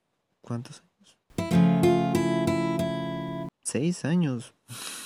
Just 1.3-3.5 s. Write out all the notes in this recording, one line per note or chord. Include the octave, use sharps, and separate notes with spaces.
E4
C#3 F3 A3 F4
F4
E4
E4
E4